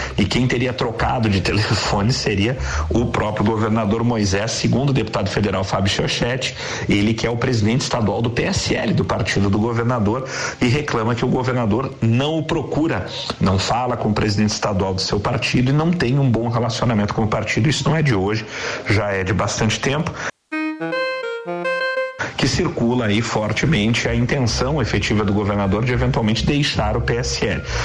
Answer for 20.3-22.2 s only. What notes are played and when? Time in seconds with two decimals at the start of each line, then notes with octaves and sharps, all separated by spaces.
20.52 D#4
20.80 E3
20.92 C5
21.23 A#4
21.46 F3
21.65 C5
21.81 C5
21.97 C5